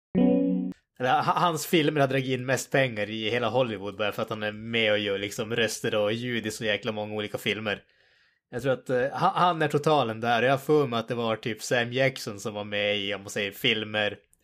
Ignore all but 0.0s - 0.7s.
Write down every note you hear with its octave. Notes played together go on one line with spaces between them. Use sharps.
F#3 B3 C#4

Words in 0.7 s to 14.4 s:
Hans filmer har dragit in mest pengar i hela Hollywood bara för att han är med och gör liksom röster och ljud i så jäkla många olika filmer. Jag tror att eh, han, han är totalen där jag har för mig att det var typ Sam Jackson som var med i, om man säger filmer